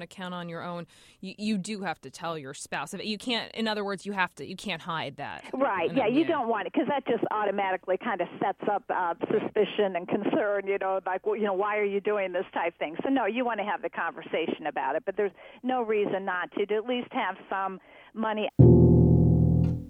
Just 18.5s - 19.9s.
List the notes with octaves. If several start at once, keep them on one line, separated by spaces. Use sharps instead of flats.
E1 E2 A#2 F3 G4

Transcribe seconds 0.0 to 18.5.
account on your own, you, you do have to tell your spouse. You can't. In other words, you have to. You can't hide that. Right. And Yeah, then- you don't want it because that just automatically kind of sets up uh, suspicion and concern. You know, like, well, you know, why are you doing this type thing? So no, you want to have the conversation about it, but there's no reason not to. To at least have some money